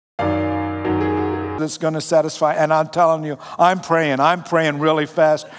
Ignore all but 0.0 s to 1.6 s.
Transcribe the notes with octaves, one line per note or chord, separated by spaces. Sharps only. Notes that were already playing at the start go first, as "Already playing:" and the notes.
F#2 D#3 F#3 D5 F5
F#2 D#3 F#3 F#4
G#4
F#4
G#4